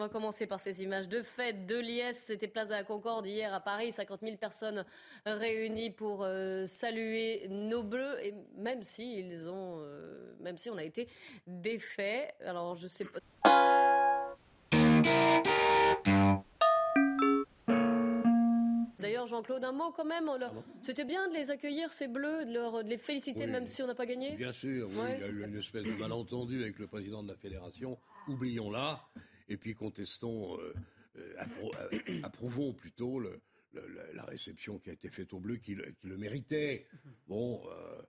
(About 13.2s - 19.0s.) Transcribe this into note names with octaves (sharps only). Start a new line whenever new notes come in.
C#4 F4 B4 G#5
D#3 A#3
E4 A#4
G4 A#4
G2
E5 F5 D#6
C#4
G#4 E6
A#3 A4 A#4 C#5
A#3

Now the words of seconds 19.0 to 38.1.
D'ailleurs, Jean-Claude, un mot quand même. Leur- C'était bien de les accueillir, ces bleus, de, leur- de les féliciter, Oui. même si on n'a pas gagné? Bien sûr, oui, Ouais. il y a eu une espèce de malentendu avec le président de la fédération. Oublions-la, et puis contestons, euh, euh, euh, approuvons plutôt la- réception qui a été faite aux Bleus, qui le, qui le méritait. Bon,